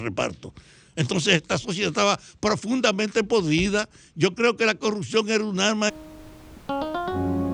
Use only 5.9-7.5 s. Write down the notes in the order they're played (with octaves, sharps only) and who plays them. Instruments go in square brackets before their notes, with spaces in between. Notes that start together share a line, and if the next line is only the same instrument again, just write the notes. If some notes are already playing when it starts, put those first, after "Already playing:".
Already playing: [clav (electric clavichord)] D#4
C#4
D#4
F4
[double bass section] F#2 F3 G#3 C#4 [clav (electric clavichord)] F#4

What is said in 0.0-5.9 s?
reparto. Entonces esta sociedad estaba profundamente podrida. Yo creo que la corrupción era un arma